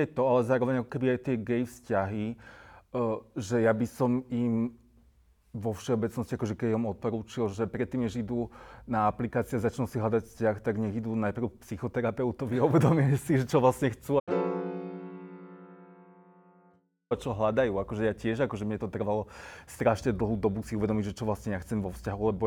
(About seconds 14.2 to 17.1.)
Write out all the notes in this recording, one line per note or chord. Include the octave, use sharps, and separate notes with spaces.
F3 F#3 C#4 A4 B4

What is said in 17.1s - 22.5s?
a čo hľadajú. Akože ja tiež, akože mne to trvalo strašne dlhú dobu si uvedomiť, že čo vlastne ja chcem vo vzťahu, lebo